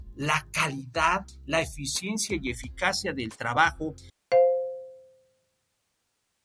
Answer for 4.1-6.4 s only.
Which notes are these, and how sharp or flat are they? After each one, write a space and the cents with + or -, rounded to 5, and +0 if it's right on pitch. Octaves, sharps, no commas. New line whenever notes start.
C5 -5 F5 +0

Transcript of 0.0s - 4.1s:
la calidad, la eficiencia y eficacia del trabajo